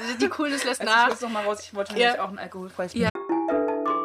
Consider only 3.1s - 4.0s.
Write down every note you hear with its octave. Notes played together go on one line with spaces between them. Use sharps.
G4
E4 G#5
D4 A4 B4 E5
A5
G#4 C6 D6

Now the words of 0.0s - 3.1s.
die Coolness lässt Also ich nach. muss noch mal raus. Ich wollte Ja. nämlich auch ein alkoholfreies Ja.